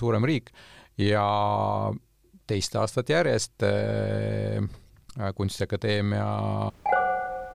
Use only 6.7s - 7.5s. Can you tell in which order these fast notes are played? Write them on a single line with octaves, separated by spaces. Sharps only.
G#5 F#5 C5 D6